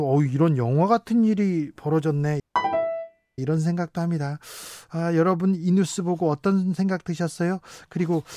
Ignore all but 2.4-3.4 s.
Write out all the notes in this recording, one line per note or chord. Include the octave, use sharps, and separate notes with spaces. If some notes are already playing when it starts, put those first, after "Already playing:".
B5
G5
E5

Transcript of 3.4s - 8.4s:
이런 생각도 합니다. 아, 여러분 이 뉴스 보고 어떤 생각 드셨어요? 그리고